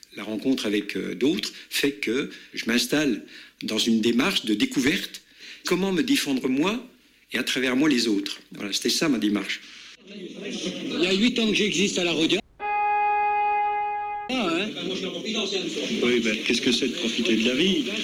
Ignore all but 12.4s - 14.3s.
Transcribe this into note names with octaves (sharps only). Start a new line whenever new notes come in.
G#4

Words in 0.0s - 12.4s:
La rencontre avec euh, d'autres fait que je m'installe dans une démarche de découverte. Comment me défendre moi et à travers moi les autres? Voilà, c'était ça ma démarche. Il y a huit ans que j'existe à la Rodia.